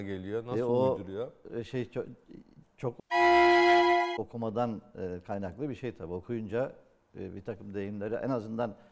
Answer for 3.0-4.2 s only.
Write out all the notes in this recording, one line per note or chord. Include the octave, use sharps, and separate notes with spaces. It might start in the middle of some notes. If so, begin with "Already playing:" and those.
F4 F5 G#5 B5 C7